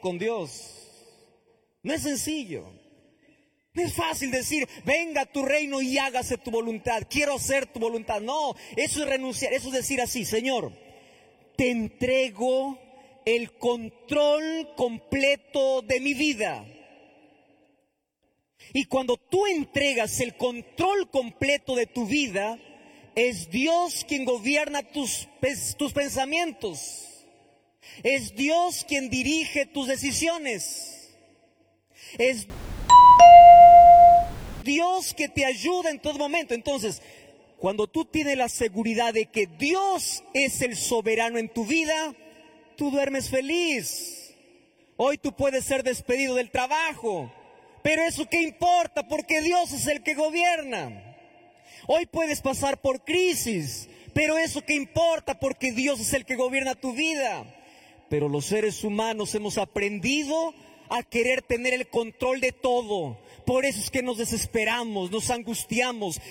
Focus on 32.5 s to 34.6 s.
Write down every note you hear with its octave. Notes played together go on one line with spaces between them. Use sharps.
B5
F5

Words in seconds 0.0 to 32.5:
con Dios. No es sencillo. No es fácil decir, venga tu reino y hágase tu voluntad, quiero hacer tu voluntad. No, eso es renunciar, eso es decir así, Señor, te entrego el control completo de mi vida. Y cuando tú entregas el control completo de tu vida, es Dios quien gobierna tus, tus pensamientos. Es Dios quien dirige tus decisiones. Es